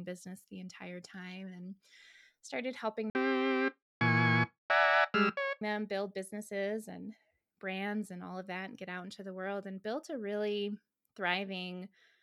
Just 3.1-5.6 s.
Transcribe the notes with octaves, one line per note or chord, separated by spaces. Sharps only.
C4 G4
A#2 E3 G#5 C#6
D5 E5 F#5 G#5 A#5
G3 G#3 E6 F6
C#5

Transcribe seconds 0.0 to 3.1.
business the entire time and started helping